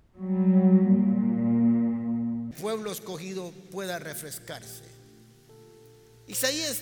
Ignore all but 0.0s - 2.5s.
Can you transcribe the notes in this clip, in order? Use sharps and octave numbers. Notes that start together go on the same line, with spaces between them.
F#3 G3
A#2